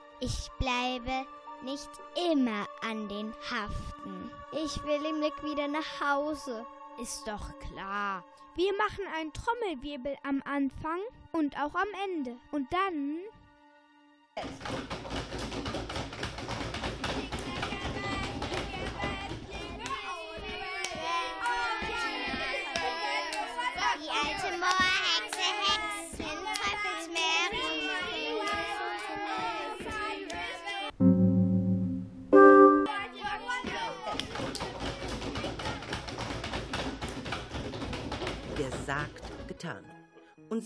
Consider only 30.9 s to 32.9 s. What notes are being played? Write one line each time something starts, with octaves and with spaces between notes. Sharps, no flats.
G#2 F#3 C4
D4 G4 C5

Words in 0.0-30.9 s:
ich bleibe nicht immer an den Haften. Ich will im Nick wieder nach Hause. Ist doch klar. Wir machen einen Trommelwirbel am Anfang und auch am Ende. Und dann. Die alte Mauerhexe,